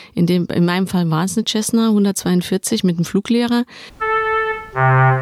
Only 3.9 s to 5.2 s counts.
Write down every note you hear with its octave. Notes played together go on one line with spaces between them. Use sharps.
A4
C3